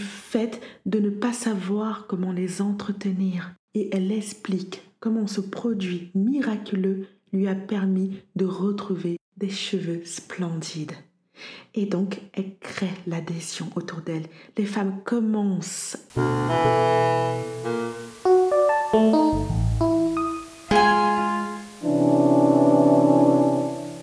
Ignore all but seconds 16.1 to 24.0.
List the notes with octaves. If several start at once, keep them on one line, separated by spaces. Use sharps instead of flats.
D2 B2
E3
B2 A4
A#2
F#4
D5
A5
A3
D#4
G1
A1
E4
D#6
G#3 F4 G#4 G#5
C3 E3 C#4 D4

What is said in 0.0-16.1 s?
fait de ne pas savoir comment les entretenir. Et elle explique comment ce produit miraculeux lui a permis de retrouver des cheveux splendides. Et donc, elle crée l'adhésion autour d'elle. Les femmes commencent